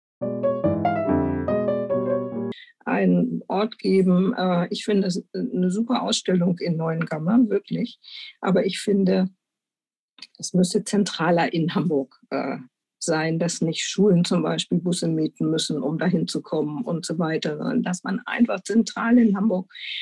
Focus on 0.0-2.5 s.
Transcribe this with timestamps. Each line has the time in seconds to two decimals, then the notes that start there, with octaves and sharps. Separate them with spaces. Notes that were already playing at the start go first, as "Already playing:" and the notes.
0.21 B2 G#3 D5
0.43 C#5
0.63 G#2 E3 G#3 D5
0.85 F5
0.95 E5
1.05 F2 D3 G3
1.47 B2 G#3 D#5
1.68 D5
1.89 B2 G3 C#5
2.06 C5
2.10 C#5
2.32 A#2 G3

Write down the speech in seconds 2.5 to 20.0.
einen Ort geben. Äh, ich finde es eine super Ausstellung in Neuengammer, wirklich. Aber ich finde, es müsste zentraler in Hamburg äh, sein, dass nicht Schulen zum Beispiel Busse mieten müssen, um dahin zu kommen und so weiter, sondern dass man einfach zentral in Hamburg,